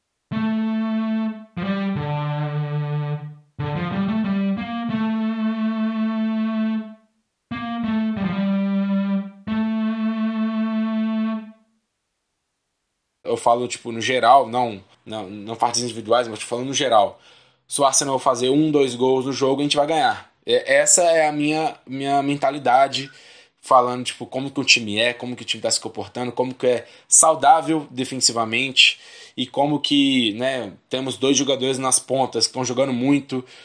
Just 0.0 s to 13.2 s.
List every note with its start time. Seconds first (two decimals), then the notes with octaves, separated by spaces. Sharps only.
0.32 A3
1.58 F3
1.63 G3
1.96 D3
3.59 D3
3.76 F3
3.92 G3
4.08 A3
4.24 G3
4.57 A#3
4.90 A3
7.52 A#3
7.84 A3
8.17 G3
8.24 F3
8.32 G3
9.48 A3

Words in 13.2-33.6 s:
Eu falo tipo no geral, não não, não partes individuais, mas falando no geral. Se o Arsenal fazer um, dois gols no jogo, a gente vai ganhar. Essa é a minha, minha mentalidade, falando tipo como que o time é, como que o time está se comportando, como que é saudável defensivamente e como que né, temos dois jogadores nas pontas que estão jogando muito,